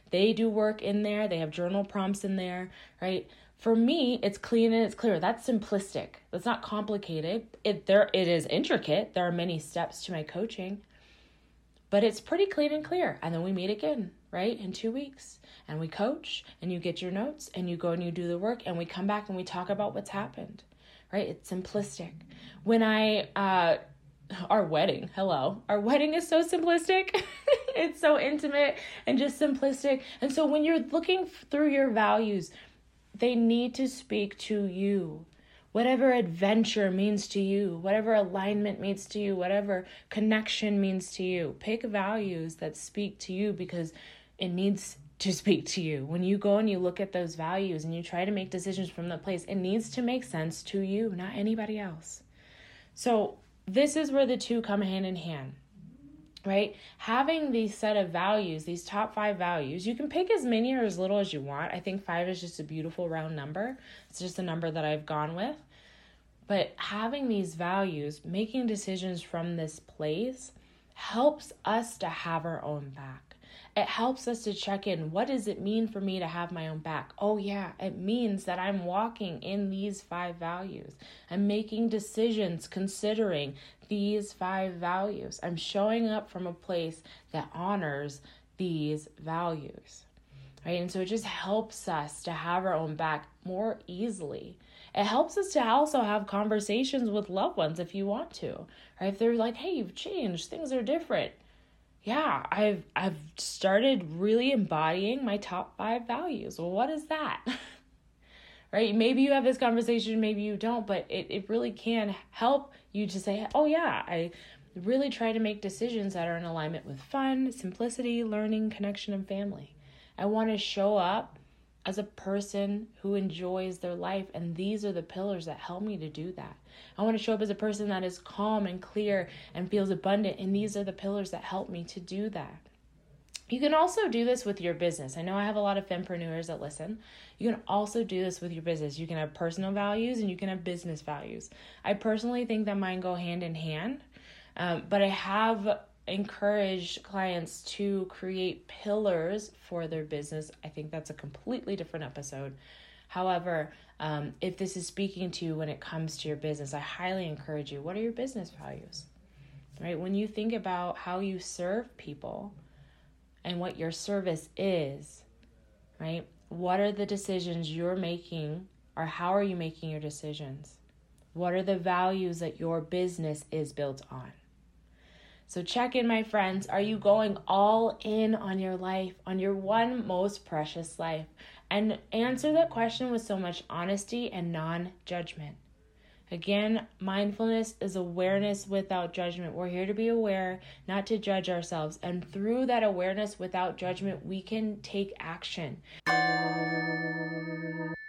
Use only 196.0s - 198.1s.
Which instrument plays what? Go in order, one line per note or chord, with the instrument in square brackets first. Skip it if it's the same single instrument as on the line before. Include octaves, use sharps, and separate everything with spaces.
[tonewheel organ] E3 D#4 [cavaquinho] C5 D5 F#5 [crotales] A6 C#7